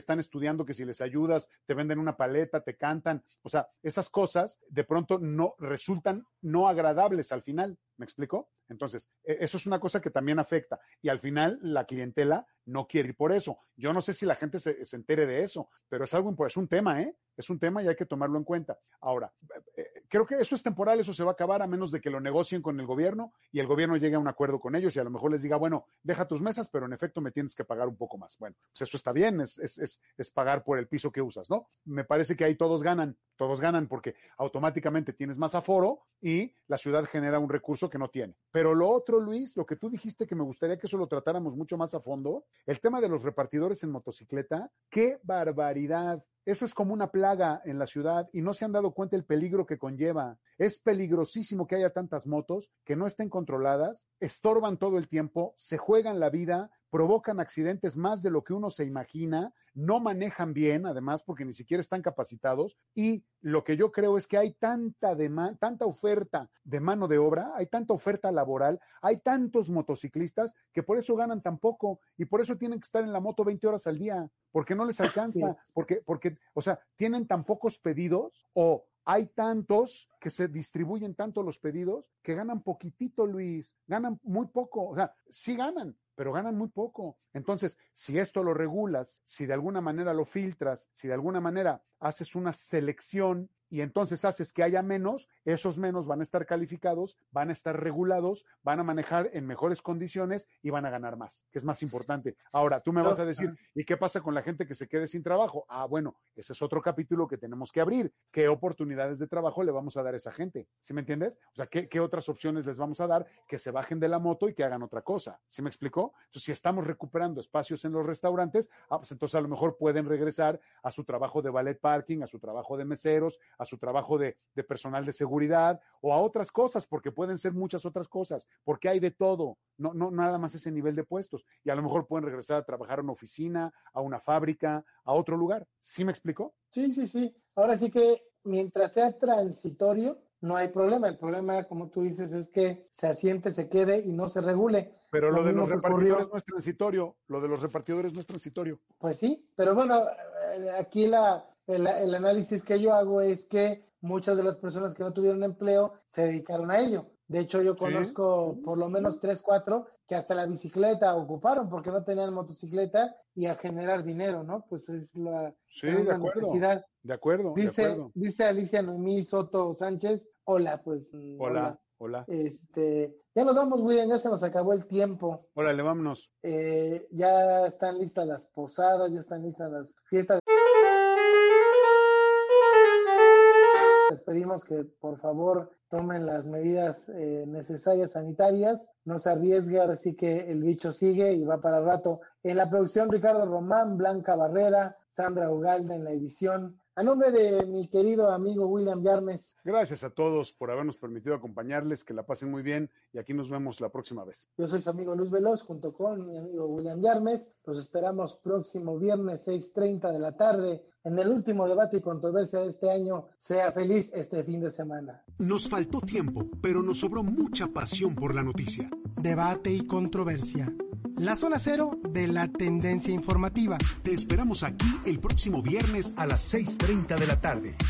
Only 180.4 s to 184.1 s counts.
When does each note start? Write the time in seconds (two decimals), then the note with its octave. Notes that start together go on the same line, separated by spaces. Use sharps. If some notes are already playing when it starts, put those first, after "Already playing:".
180.49 A4
180.57 A#4
180.66 B4
180.74 A4
180.83 G4
181.16 G#4
181.33 G#4
181.50 A4
181.61 A#4
181.72 B4
181.83 A#4
182.51 B4
182.62 A#4
182.73 A4
182.84 G#4
183.07 G4
183.18 A4
183.35 A4
183.52 A4
183.63 A#4
183.74 G4 A#4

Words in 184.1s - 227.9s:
Les pedimos que por favor tomen las medidas eh, necesarias sanitarias, no se arriesgue, ahora sí que el bicho sigue y va para rato. En la producción, Ricardo Román, Blanca Barrera, Sandra Ugalda en la edición. A nombre de mi querido amigo William Yarmes. Gracias a todos por habernos permitido acompañarles, que la pasen muy bien y aquí nos vemos la próxima vez. Yo soy su amigo Luis Veloz junto con mi amigo William Yarmes. Los esperamos próximo viernes 6.30 de la tarde en el último debate y controversia de este año. Sea feliz este fin de semana. Nos faltó tiempo, pero nos sobró mucha pasión por la noticia. Debate y controversia. La zona cero de la tendencia informativa. Te esperamos aquí el próximo viernes a las 6.30 de la tarde.